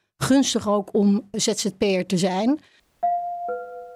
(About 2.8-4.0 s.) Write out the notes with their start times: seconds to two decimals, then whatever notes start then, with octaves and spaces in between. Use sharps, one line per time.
3.03 F5
3.48 B4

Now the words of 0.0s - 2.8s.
gunstig ook om ZZP'er te zijn.